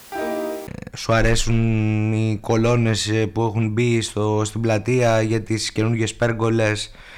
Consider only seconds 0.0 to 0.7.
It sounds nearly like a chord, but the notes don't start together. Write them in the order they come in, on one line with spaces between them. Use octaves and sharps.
G4 E4 D#4 A#3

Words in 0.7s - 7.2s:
σου αρέσουν οι κολόνες ε, που έχουν μπει στο, στην πλατεία για τις καινούργιες πέργολες;